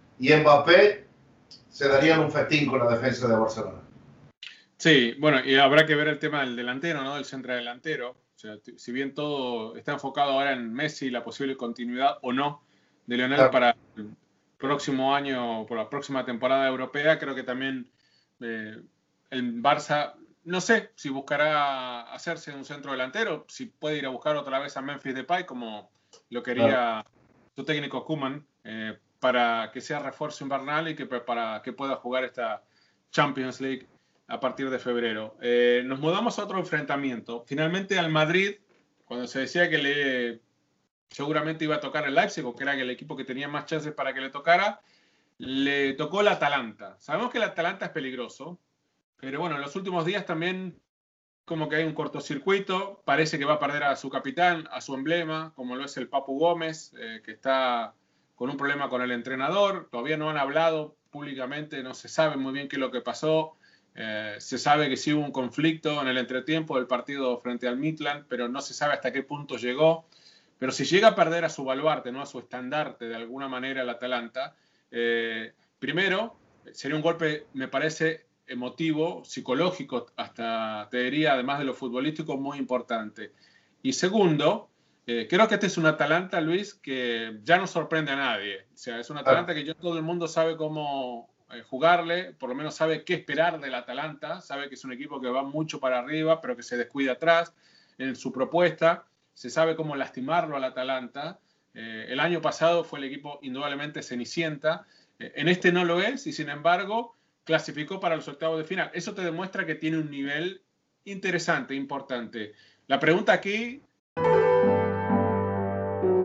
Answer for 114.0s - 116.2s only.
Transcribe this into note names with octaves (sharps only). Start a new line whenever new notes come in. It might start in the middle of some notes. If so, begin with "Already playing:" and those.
E3 B4
A4
G4 B4
G2
G2
G3
F#3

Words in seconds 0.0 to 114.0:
y Mbappé, se darían un festín con la defensa de Barcelona. Sí, bueno, y habrá que ver el tema del delantero, ¿no? Del centro delantero. O sea, si bien todo está enfocado ahora en Messi, la posible continuidad o no de Lionel para el próximo año, por la próxima temporada europea, creo que también eh, el Barça no sé si buscará hacerse un centro delantero, si puede ir a buscar otra vez a Memphis Depay como lo quería su técnico Kuman eh, para que sea refuerzo invernal y que para que pueda jugar esta Champions League a partir de febrero. Eh, nos mudamos a otro enfrentamiento. Finalmente al Madrid, cuando se decía que le seguramente iba a tocar el Leipzig, o que era el equipo que tenía más chances para que le tocara, le tocó el Atalanta. Sabemos que el Atalanta es peligroso, pero bueno, en los últimos días también como que hay un cortocircuito, parece que va a perder a su capitán, a su emblema, como lo es el Papu Gómez, eh, que está con un problema con el entrenador, todavía no han hablado públicamente, no se sabe muy bien qué es lo que pasó, eh, se sabe que sí hubo un conflicto en el entretiempo del partido frente al Midland, pero no se sabe hasta qué punto llegó. Pero si llega a perder a su baluarte, ¿no? a su estandarte de alguna manera el Atalanta, eh, primero sería un golpe, me parece, emotivo, psicológico, hasta te diría, además de lo futbolístico, muy importante. Y segundo, eh, creo que este es un Atalanta, Luis, que ya no sorprende a nadie. O sea, es un Atalanta que todo el mundo sabe cómo eh, jugarle, por lo menos sabe qué esperar del Atalanta, sabe que es un equipo que va mucho para arriba, pero que se descuida atrás en su propuesta, se sabe cómo lastimarlo al Atalanta. Eh, el año pasado fue el equipo indudablemente cenicienta, en este no lo es y sin embargo clasificó para los octavos de final. Eso te demuestra que tiene un nivel interesante, importante. La pregunta aquí